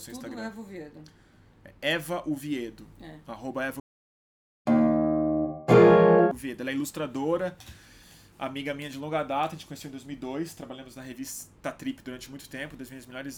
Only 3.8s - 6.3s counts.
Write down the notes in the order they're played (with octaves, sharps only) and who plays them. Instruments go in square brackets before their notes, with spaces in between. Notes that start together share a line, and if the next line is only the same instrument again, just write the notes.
[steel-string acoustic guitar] D#2
E3 F3 G#3 F4 A#4 C#5